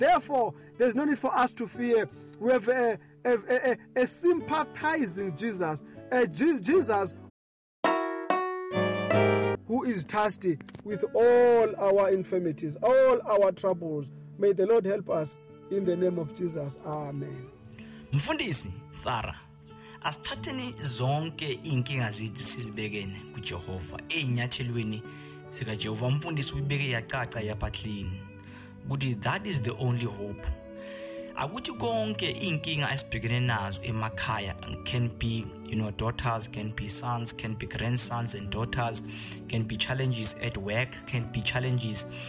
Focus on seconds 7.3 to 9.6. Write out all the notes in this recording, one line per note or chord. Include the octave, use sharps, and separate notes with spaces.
E4 F#4 A#4
F#4
G#2 F#3 D5
G#2 G4 A#4 E5